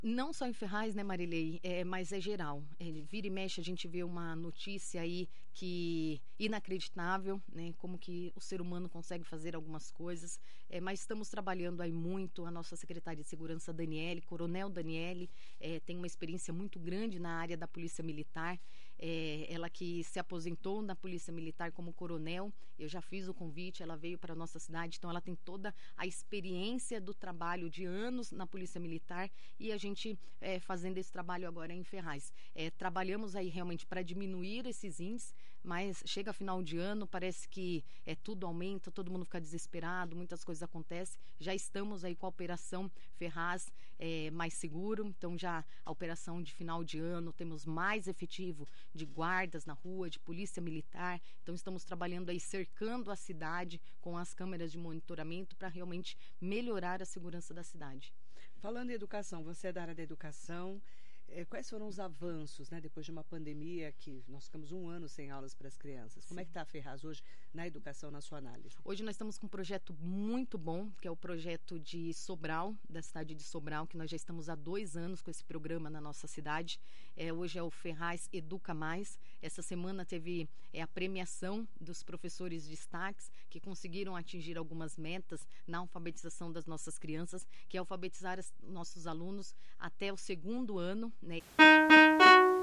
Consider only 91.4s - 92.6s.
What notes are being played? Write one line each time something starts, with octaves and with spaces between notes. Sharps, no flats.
D#4
D#4
F#4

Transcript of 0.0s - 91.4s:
Não só em Ferraz, né, Marilei, é, mas é geral. É, vira e mexe, a gente vê uma notícia aí que inacreditável, né, como que o ser humano consegue fazer algumas coisas, é, mas estamos trabalhando aí muito, a nossa secretária de segurança, Daniele, Coronel Daniele, é, tem uma experiência muito grande na área da Polícia Militar, é, ela que se aposentou na Polícia Militar como coronel, eu já fiz o convite, ela veio para a nossa cidade, então ela tem toda a experiência do trabalho de anos na Polícia Militar e a gente é, fazendo esse trabalho agora em Ferraz. É, trabalhamos aí realmente para diminuir esses índices, mas chega final de ano, parece que é, tudo aumenta, todo mundo fica desesperado, muitas coisas acontecem. Já estamos aí com a operação Ferraz é, mais seguro, então já a operação de final de ano, temos mais efetivo de guardas na rua, de polícia militar, então estamos trabalhando aí cercando a cidade com as câmeras de monitoramento para realmente melhorar a segurança da cidade. Falando em educação, você é da área da educação. Eh, quais foram os avanços, né, depois de uma pandemia que nós ficamos um ano sem aulas para as crianças? Como é que está a Ferraz hoje na educação, na sua análise? Hoje nós estamos com um projeto muito bom, que é o projeto de Sobral, da cidade de Sobral, que nós já estamos há dois anos com esse programa na nossa cidade. É, hoje é o Ferraz Educa Mais. Essa semana teve é, a premiação dos professores destaques que conseguiram atingir algumas metas na alfabetização das nossas crianças, que é alfabetizar os nossos alunos até o segundo ano né,